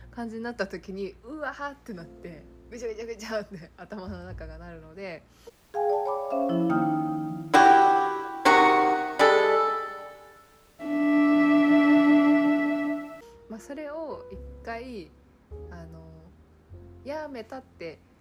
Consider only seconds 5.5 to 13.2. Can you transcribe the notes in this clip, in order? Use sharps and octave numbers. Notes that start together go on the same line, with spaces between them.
G#4 F5 G5 G#5
D5 A5
C#5 B5 D6
C#4 C5 E5 F5
F3 E4
D#3 A#3 D#4 G5 D#6 F6
E4 F#4 G4
C3 D#3 F#4 C#6
G3 G#3 A4
D4 E5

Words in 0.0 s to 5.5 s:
感じになった時にうわーってなってぐちゃぐちゃぐちゃって頭の中がなるので、